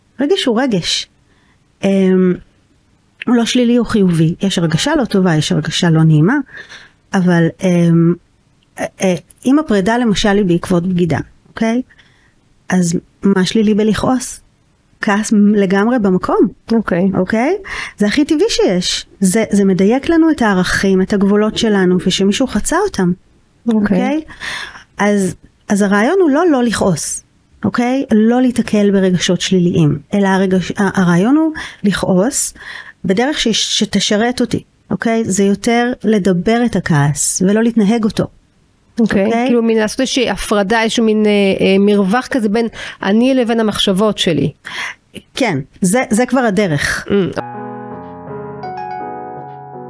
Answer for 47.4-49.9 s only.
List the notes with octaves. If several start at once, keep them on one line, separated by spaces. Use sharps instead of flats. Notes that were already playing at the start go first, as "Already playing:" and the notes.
Already playing: B2 G#5
G#3 B3
F2
C#3 G#3
F#3 F#5
G#5
F#5
B3 D#4 G#4
C#3
F#3 B3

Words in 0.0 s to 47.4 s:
רגש הוא רגש. אמ, הוא לא שלילי, הוא חיובי. יש הרגשה לא טובה, יש הרגשה לא נעימה, אבל אמ, אם הפרידה למשל היא בעקבות בגידה, אוקיי? אז מה שלילי בלכעוס? כעס לגמרי במקום. אוקיי. Okay. אוקיי? Okay? זה הכי טבעי שיש. זה, זה מדייק לנו את הערכים, את הגבולות שלנו, ושמישהו חצה אותם. אוקיי. Okay. Okay? אז, אז הרעיון הוא לא לא לכעוס. אוקיי? לא להיתקל ברגשות שליליים, אלא הרגש, הרעיון הוא לכעוס בדרך ש, שתשרת אותי, אוקיי? זה יותר לדבר את הכעס ולא להתנהג אותו. אוקיי, okay, okay. כאילו מין לעשות איזושהי הפרדה, איזשהו מין אה, אה, מרווח כזה בין אני לבין המחשבות שלי. כן, זה, זה כבר הדרך, mm, okay.